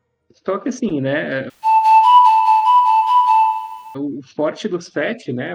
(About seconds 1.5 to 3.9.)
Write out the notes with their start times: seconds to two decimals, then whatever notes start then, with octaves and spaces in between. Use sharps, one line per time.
1.64 A5
1.83 A5
2.03 B5
2.25 A5
2.45 A5
2.65 B5
2.85 A5
3.06 B5
3.26 A5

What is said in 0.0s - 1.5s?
só que assim, né?